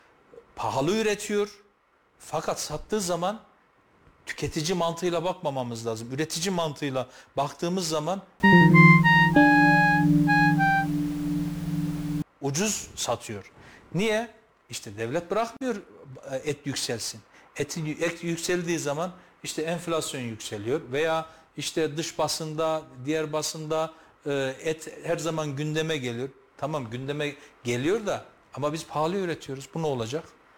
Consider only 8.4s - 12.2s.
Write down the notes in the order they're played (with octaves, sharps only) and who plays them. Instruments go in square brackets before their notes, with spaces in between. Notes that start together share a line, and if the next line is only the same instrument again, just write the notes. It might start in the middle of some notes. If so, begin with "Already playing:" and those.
[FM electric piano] G3 [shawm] A#5
[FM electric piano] F3
D#3
[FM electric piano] F3 [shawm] C6
[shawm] A#5
[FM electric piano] D4 [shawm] G#5
[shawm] G#5
G5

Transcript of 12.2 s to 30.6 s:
ucuz satıyor. Niye? İşte devlet bırakmıyor e, et yükselsin. Et, et yükseldiği zaman işte enflasyon yükseliyor veya işte dış basında, diğer basında e, et her zaman gündeme geliyor. Tamam gündeme geliyor da ama biz pahalı üretiyoruz. Bu ne olacak?